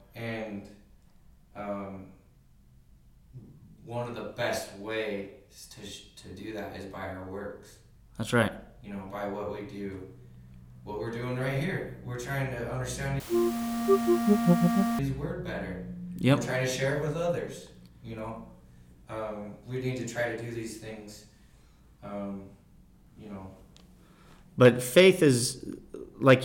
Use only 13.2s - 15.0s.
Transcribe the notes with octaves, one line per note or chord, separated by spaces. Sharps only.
A#3 F4
G4
F4
G#3
F3
F3
G3